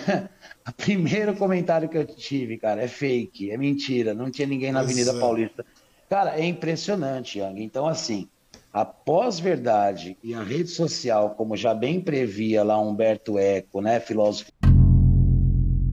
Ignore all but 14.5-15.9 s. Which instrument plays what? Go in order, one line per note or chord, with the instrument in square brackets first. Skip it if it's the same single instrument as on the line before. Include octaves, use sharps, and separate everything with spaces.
[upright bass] F1 B1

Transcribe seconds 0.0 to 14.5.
o primeiro comentário que eu tive, cara, é fake, é mentira, não tinha ninguém na Avenida é. Paulista. Cara, é impressionante, Yang. Então, assim, a pós-verdade e a rede social, como já bem previa lá Humberto Eco, né, filósofo